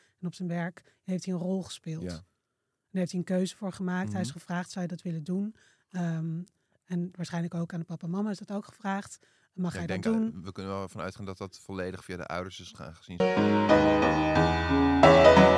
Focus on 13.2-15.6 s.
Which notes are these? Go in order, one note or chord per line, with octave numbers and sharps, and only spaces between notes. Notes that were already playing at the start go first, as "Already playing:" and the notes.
Already playing: F#3 A#4 C#5
G#2
D#2 B4 D#5
D#2
E2
C#3
E2 C#5 E5
B4 D#5
F#3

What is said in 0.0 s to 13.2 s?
En op zijn werk heeft hij een rol gespeeld. Ja. En heeft hij een keuze voor gemaakt. Hij is Mhm. gevraagd, zou je dat willen doen? Ehm, en waarschijnlijk ook aan de papa en mama is dat ook gevraagd. Mag Ja, hij ik dat denk, doen? eh, we kunnen wel van uitgaan dat dat volledig via de ouders is gegaan, gezien